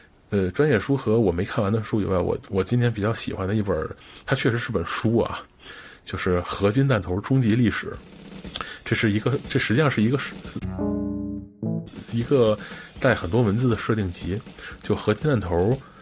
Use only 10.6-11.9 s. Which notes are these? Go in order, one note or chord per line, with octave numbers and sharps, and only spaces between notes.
B1 F#2
G#3 D4
A2 E3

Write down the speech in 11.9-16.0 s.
一个带很多文字的设定集，就合金弹头。